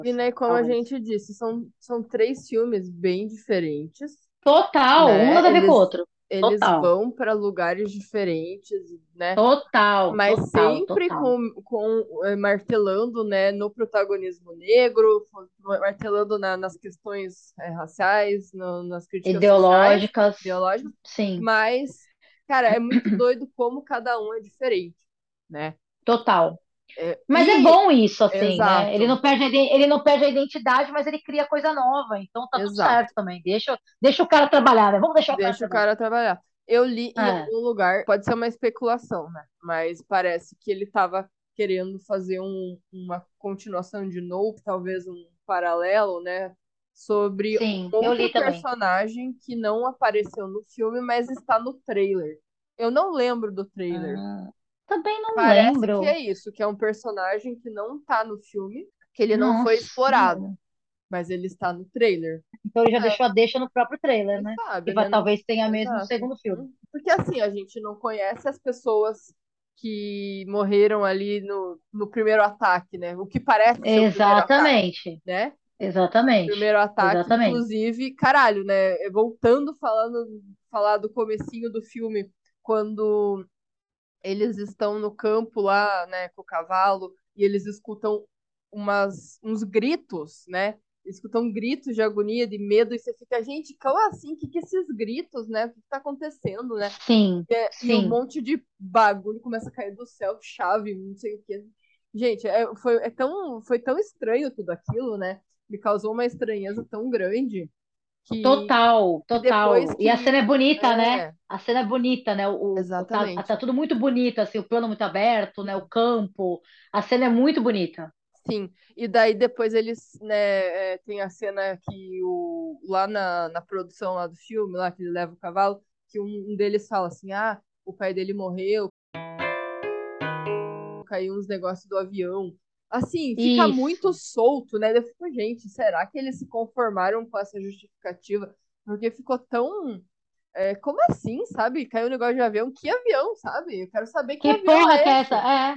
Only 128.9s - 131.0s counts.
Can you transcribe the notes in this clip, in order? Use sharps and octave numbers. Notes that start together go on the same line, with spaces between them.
E3
E4 F4 C5 D5
G#4
D#3 D#4 B4
G#3